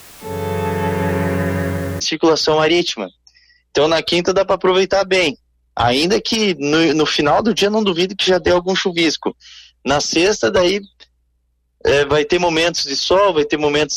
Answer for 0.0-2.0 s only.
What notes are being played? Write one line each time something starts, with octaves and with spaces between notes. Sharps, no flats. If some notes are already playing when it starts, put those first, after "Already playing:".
F#2 C#3 E3 A4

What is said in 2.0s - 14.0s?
circulação marítima. Então, na quinta dá para aproveitar bem. Ainda que no, no, final do dia não duvido que já dê algum chuvisco. Na sexta, daí é, vai ter momentos de sol, vai ter momentos